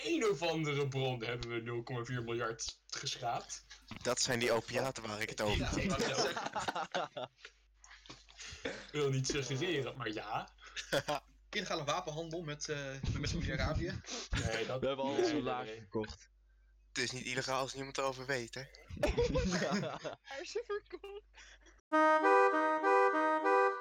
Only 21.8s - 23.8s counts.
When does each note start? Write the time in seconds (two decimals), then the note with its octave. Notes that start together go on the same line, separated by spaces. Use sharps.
21.93 D#4
22.23 G4 B4
22.53 D#4
22.83 G4 B4
23.13 D#4
23.43 G4 B4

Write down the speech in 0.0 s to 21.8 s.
een of andere bron hebben we 0,4 miljard geschraapt. dat zijn die opiaten waar ik het over heb. Ik wil niet suggereren, maar ja. Illegale wapenhandel met, eh met Saudi-Arabië. Nee, dat, We hebben al nee, zo'n nee, laag nee. verkocht. Het is niet illegaal als niemand erover weet, hè? Is een verkocht.